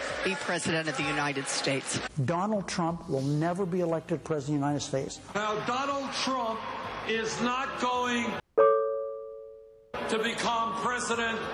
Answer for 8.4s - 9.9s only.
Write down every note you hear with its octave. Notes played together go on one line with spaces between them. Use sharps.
A4 C#5 D6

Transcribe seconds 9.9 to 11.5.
to become president